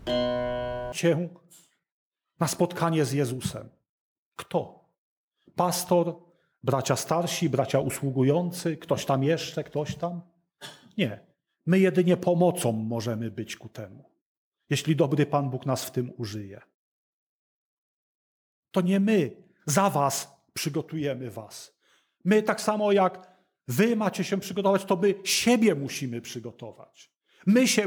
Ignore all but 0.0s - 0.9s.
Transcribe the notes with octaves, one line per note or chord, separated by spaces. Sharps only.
B2 C6